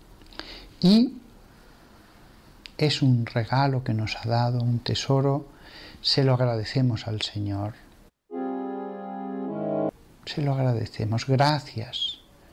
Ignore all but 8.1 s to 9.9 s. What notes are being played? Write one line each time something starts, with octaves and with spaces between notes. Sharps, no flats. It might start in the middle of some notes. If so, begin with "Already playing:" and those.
G3 C4 F4 G#4
G#2 D#3 G#3 C#4 E4